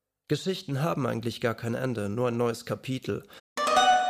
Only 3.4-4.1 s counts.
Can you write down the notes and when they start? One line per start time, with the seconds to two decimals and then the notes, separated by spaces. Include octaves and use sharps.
3.57 D5
3.67 D#5
3.76 F#5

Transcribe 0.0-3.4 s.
Geschichten haben eigentlich gar kein Ende, nur ein neues Kapitel.